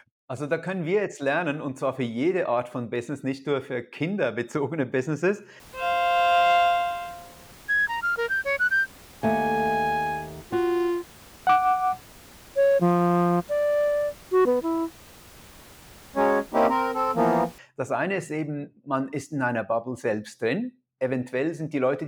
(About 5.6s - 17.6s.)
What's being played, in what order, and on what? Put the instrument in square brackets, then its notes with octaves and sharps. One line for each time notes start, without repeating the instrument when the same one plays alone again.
[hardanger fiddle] C5 F5
[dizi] G#6
A#5
F6
A#4
G6
C#5
F#6
G6
[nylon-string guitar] D#2 A3 [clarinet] G#5
[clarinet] F4 [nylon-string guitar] F#4
[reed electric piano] F#5 D6
[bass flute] C#5
F3
D5
F#4
B3
E4
[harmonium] F#3 G#3 C#4 C#5
A#3 C4 C#4 D#4 E4 G4
C4 A#4
C4 A4
E3 F3 A#3 B3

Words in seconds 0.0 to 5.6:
Also da können wir jetzt lernen, und zwar für jede Art von Business, nicht nur für kinderbezogene Businesses.